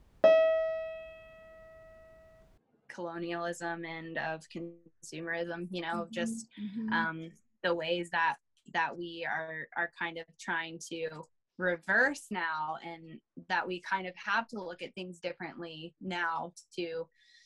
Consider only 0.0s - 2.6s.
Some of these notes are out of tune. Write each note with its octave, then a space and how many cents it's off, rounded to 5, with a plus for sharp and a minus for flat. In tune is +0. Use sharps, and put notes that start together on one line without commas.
E5 -40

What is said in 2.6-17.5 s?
colonialism and of consumerism. You know, mm-hmm, just mm-hmm. Um, the ways that that we are are kind of trying to reverse now and that we kind of have to look at things differently now to